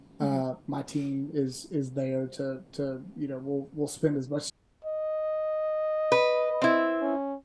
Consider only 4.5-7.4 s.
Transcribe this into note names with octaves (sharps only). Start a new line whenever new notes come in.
D#5
B4
C4 E4
C#4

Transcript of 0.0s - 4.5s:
uh, my team is is there to to you know we'll we'll spend as much